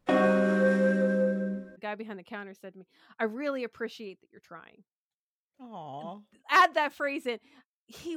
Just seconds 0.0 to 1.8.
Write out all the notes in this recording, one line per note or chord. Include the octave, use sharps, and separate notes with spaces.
G3 C4 D#4 F#4 C5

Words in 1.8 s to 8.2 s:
guy behind the counter said to me i really appreciate that you're trying Aw. add that phrase in. He